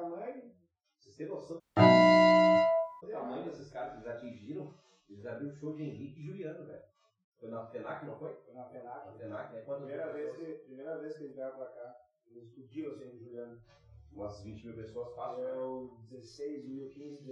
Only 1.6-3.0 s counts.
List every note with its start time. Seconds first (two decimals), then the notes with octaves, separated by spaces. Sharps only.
1.77 G#2 B2 F#3 D#4 E5 F5 B5